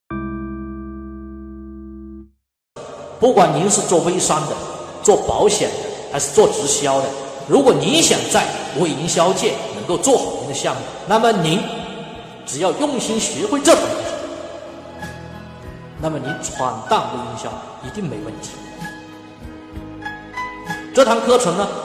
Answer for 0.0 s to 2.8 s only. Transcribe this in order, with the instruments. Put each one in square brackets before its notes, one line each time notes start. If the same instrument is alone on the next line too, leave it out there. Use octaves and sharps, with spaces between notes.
[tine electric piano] C2 G#3 E4 D6 G6